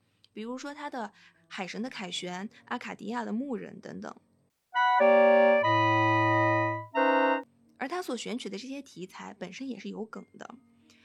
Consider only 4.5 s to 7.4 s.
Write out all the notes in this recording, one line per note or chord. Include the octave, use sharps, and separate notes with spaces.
F#5 B5
A#3 G4 C#5 D5
A2 D#5 B5
C#4 D#4 B4 C5 E5 A#5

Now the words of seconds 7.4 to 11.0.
而他所选取的这些题材本身也是有梗的，